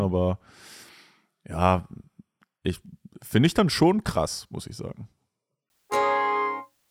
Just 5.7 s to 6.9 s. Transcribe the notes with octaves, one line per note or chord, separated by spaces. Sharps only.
G#2 C#4 G#4 A#4 C6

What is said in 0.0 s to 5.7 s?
aber ja, ich finde ich dann schon krass, muss ich sagen.